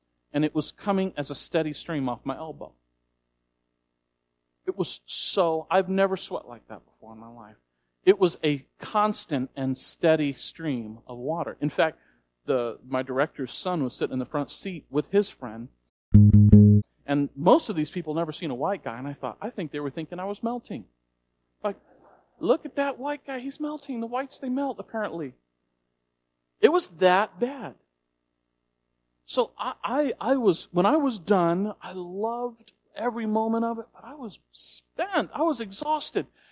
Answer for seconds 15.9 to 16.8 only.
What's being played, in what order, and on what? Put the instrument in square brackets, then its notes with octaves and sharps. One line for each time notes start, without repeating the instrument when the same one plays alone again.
[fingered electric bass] G#2
G#2
G#2 G#3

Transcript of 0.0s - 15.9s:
and it was coming as a steady stream off my elbow. It was so, I've never sweat like that before in my life. It was a constant and steady stream of water. In fact, the, my director's son was sitting in the front seat with his friend,